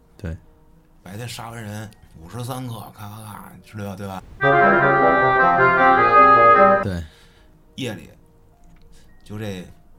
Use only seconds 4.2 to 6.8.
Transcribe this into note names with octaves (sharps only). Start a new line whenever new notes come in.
C#3 G4
F4
E3 G3 C4 E4
F4
C#3 G4
E3 G3 C4
C3
F3 C4
C3 F4
F3 C4 G4
A#2 G#4
G3 C4
A#2
G3 C4